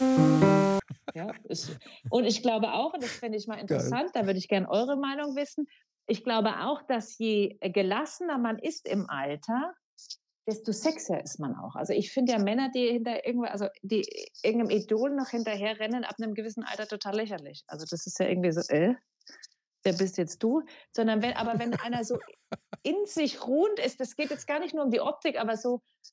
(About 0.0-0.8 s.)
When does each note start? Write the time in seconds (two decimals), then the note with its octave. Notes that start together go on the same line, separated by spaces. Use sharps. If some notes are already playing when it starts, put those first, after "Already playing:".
Already playing: C4
0.17 D#3
0.42 G3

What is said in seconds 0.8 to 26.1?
ja, ist, und ich glaube auch, und das fände ich mal interessant, da würde ich gerne eure Meinung wissen. Ich glaube auch, dass je gelassener man ist im Alter, desto sexier ist man auch. Also ich finde ja Männer, die hinter irgendwo, also die irgendeinem Idol noch hinterher rennen, ab einem gewissen Alter total lächerlich. Also das ist ja irgendwie so, äh, wer bist jetzt du? Sondern wenn, aber wenn einer so in sich ruhend ist, das geht jetzt gar nicht nur um die Optik, aber so,